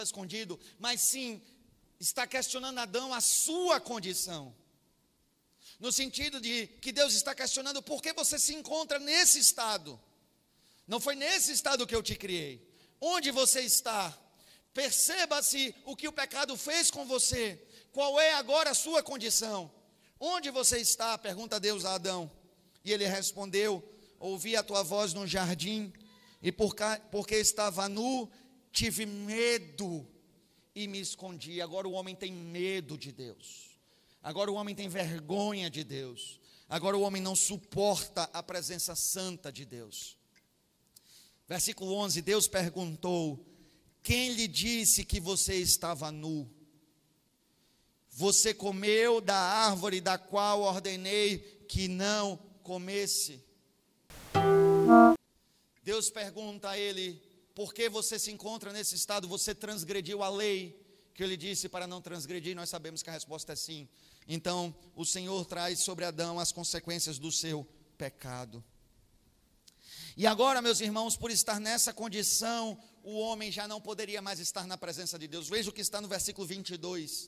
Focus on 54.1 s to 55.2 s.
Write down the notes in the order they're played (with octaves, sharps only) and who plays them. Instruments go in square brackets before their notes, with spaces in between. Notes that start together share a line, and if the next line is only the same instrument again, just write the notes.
[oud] E3 G4
[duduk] A#3 [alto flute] E4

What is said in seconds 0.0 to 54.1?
escondido, mas sim está questionando Adão a sua condição. No sentido de que Deus está questionando por que você se encontra nesse estado. Não foi nesse estado que eu te criei. Onde você está? Perceba-se o que o pecado fez com você. Qual é agora a sua condição? Onde você está? Pergunta Deus a Adão. E ele respondeu: ouvi a tua voz no jardim, e porque estava nu, tive medo e me escondi. Agora o homem tem medo de Deus. Agora o homem tem vergonha de Deus. Agora o homem não suporta a presença santa de Deus. Versículo 11: Deus perguntou: Quem lhe disse que você estava nu? Você comeu da árvore da qual ordenei que não comesse.